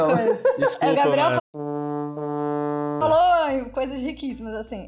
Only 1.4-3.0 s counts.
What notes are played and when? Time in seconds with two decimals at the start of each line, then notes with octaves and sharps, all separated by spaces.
1.55 D3
2.18 D3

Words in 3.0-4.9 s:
falou coisas riquíssimas, assim.